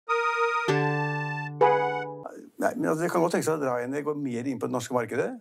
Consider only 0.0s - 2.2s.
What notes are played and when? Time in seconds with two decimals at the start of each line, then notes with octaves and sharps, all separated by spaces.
0.09 A#4 D#6
0.68 D3 D4 G4 A5
1.61 G#4 B4 F#5